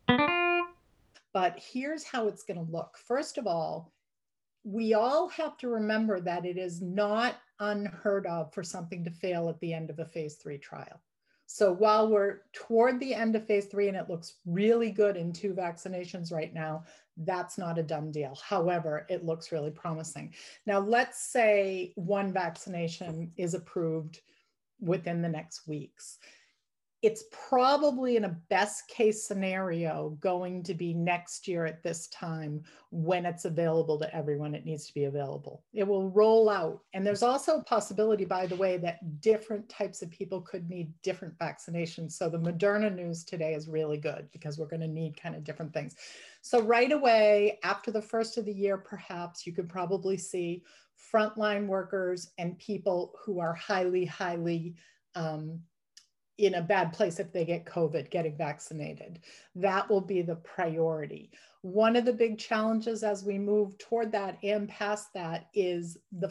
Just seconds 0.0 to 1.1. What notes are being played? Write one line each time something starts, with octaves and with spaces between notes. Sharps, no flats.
B3
D4
F4